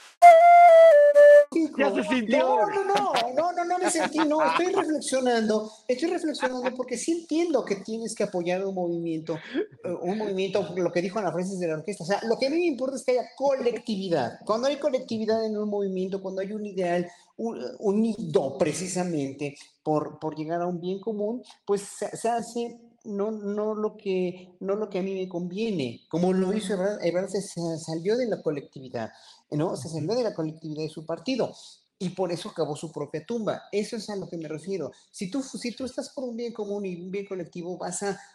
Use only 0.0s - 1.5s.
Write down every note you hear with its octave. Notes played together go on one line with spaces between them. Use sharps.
F5
E5
F5
E5
D5
D5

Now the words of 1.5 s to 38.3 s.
ya se sintió. No, no, no, no, no, no me sentí, no, estoy reflexionando, estoy reflexionando porque sí entiendo que tienes que apoyar un movimiento, un movimiento, lo que dijo Ana Francis de la orquesta, o sea, lo que a mí me importa es que haya colectividad. Cuando hay colectividad en un movimiento, cuando hay un ideal unido precisamente por, por llegar a un bien común, pues se hace no, no, lo que, no lo que a mí me conviene, como lo hizo Ebrard, se, salió de la colectividad, ¿no? Se salió de la colectividad de su partido y por eso acabó su propia tumba. Eso es a lo que me refiero. Si tú, si tú estás por un bien común y un bien colectivo, vas a,